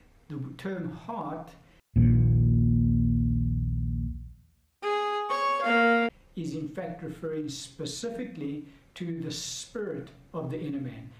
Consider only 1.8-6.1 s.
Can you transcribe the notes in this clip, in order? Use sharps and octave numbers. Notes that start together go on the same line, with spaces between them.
A#1 D#2 A#2
G#4
C#5 C#6
A#3 F5